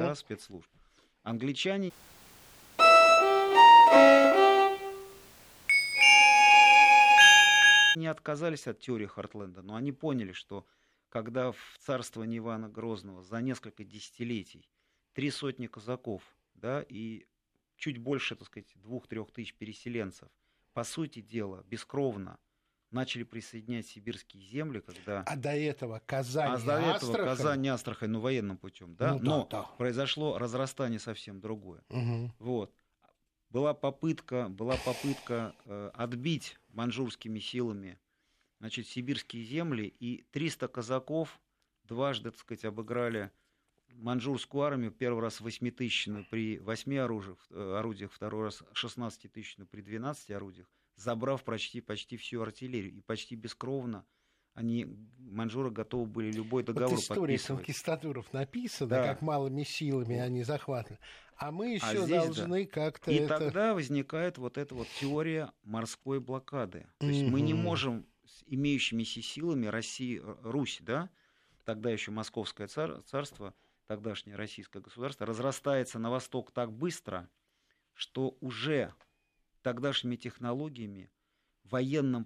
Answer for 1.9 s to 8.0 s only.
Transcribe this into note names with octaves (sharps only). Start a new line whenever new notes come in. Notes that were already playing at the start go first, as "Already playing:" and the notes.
E5 E6
G4
A#5
C#4 E5
G4
C#7
G#5 D7 D#7 F7
G#6 F7 G7
G#6